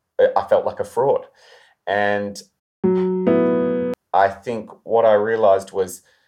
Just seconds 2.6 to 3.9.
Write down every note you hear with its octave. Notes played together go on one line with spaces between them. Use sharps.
F#3
B3 E4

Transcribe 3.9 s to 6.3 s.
I think what I realized was